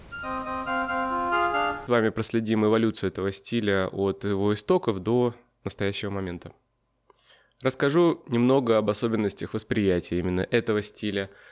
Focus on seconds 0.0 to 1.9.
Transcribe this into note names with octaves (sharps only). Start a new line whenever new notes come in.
F6
C4 D#5 D#6
C4 D#5 D#6
C4 F5 F6
C4 F5 F6
F4
G#4 F5 F6
D4 F5 F6